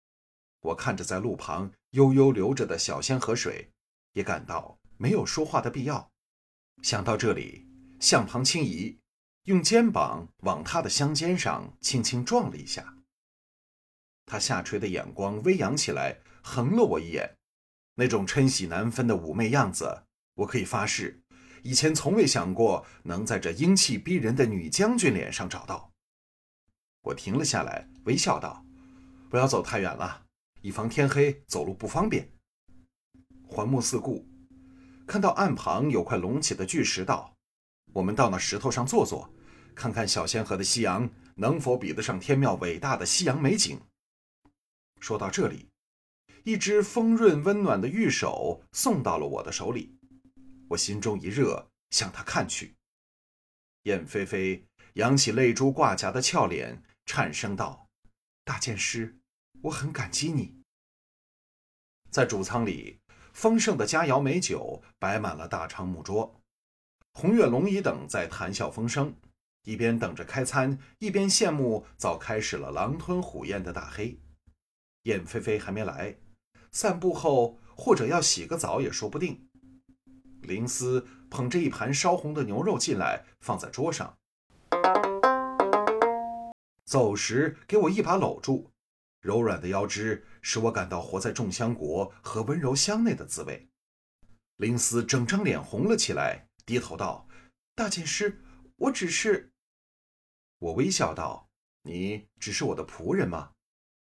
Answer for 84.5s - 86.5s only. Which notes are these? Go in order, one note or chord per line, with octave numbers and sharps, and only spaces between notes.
F3
F#3
G#3
G3
C4
G3
G#3
A3
A#3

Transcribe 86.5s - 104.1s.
走时给我一把搂住，柔软的腰肢使我感到活在众香国和温柔乡内的滋味。林思整张脸红了起来，低头道：“大剑师，我只是……”我微笑道：“你只是我的仆人吗？”